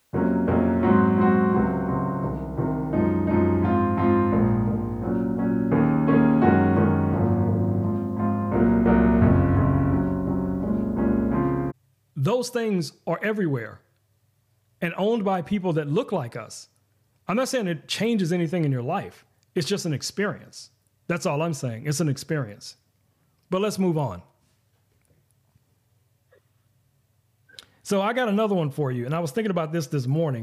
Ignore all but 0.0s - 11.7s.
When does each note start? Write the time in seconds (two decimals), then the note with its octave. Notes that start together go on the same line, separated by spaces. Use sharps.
0.13 F2 C3 F#3 A#3 C#4
0.47 F2 C3 F#3 A#3 C#4
0.83 G#2 F#3 C4 F#4
1.18 G#2 F#3 C4 F#4
1.53 C#2 C3 F#3 C4 F#4
1.87 C#2 C3 F#3 C4 F#4
2.23 C2 C3 D#3
2.57 C2 C3 D#3
2.93 F#2 F3 G#3 D#4
3.27 F#2 F3 G#3 D#4
3.62 G#2 F3 C4 F4
3.97 G#2 F3 C4 F4
4.32 A#1 G#2 F3 A#3
4.67 A#1 G#2 F3 A#3
5.02 A#2 F#3 C#4
5.37 A#2 F#3 C#4
5.71 D#2 D#3 A#3 C#4 G#4
6.07 D#2 D#3 A#3 C#4 G#4
6.42 F#2 D#3 G#3 C#4 F#4
6.76 F#2 D#3 G#3 C#4 F#4
7.12 G#1 F#2 F3 A#3
7.47 G#1 F#2 F3 A#3
7.82 G#2 F3 C4 F4
8.17 G#2 F3 C4 F4
8.51 C2 A#2 F#3 A#3
8.86 C2 A#2 F#3 A#3
9.21 F#1 F2 C#3
9.56 F#1 F2 C#3
9.90 C3 F#3 C#4
10.26 C3 F#3 C#4
10.61 C2 A#2 G#3 C#4
10.96 C2 A#2 G#3 C#4
11.31 C#3 F3 C4